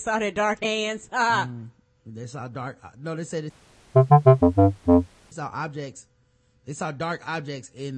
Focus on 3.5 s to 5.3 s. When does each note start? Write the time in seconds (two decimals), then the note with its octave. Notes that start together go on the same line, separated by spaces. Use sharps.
3.96 C3
4.11 D3
4.26 C3
4.42 F2
4.57 G2
4.88 F2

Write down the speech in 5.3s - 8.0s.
saw objects. They saw dark objects in